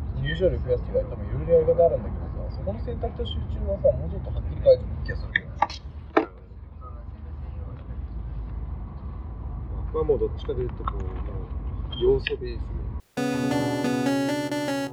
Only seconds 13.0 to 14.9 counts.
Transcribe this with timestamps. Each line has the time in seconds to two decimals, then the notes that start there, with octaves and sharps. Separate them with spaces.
13.17 C#3 B3
13.34 B2
13.44 C#3
13.51 B2 D4
13.60 C#3
13.67 B2
13.84 C#3 B3
14.06 C#4
14.29 D4
14.52 D4
14.68 C#4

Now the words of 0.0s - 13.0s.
入場料増やすとか、多分いろいろやり方あるんだけどさ、そこの選択と集中はさ、もうちょっとはっきり書いてる気がするけどね。僕はもうどっちかというと、こう、要素ベース